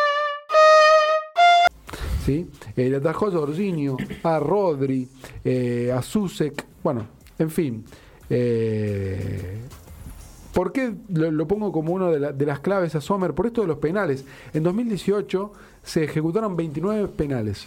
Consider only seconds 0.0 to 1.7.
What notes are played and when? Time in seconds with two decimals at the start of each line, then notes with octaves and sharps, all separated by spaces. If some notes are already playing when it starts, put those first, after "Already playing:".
Already playing: D5
0.52 D#5
1.37 F5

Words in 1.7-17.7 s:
¿sí? Eh, le atajó a Jorginho, a Rodri, eh, a Susek, bueno, en fin. Eh, ¿Por qué lo, lo pongo como una de, la- de las claves a Sommer? Por esto de los penales. En 2018 se ejecutaron 29 penales.